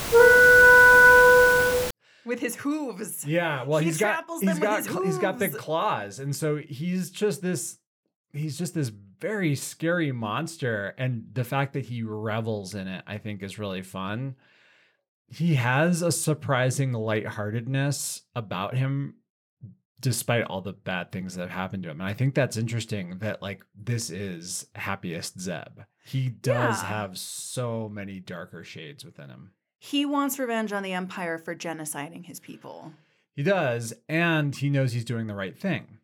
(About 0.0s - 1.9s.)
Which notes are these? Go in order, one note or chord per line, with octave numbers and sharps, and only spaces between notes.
A#4
B4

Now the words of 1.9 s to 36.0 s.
With his hooves. yeah well He he's got he's with got he's got big claws and so he's just this he's just this very scary monster and the fact that he revels in it i think is really fun he has a surprising lightheartedness about him despite all the bad things that have happened to him and i think that's interesting that like this is happiest zeb he does Yeah. have so many darker shades within him He wants revenge on the Empire for genociding his people. He does, and he knows he's doing the right thing.